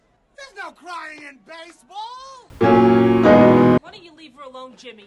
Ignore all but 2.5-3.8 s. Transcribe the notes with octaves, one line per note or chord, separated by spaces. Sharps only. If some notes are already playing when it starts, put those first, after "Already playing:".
A#2 F#3 C#4
E2 B2 G#3 B3 D#4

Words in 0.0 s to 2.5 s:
There's no crying in baseball.